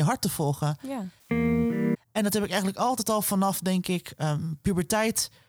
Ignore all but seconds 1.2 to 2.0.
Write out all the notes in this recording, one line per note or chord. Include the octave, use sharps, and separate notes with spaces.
E2 A#3
E3 G3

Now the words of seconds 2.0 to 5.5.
En dat heb ik eigenlijk altijd al vanaf, denk ik, um, puberteit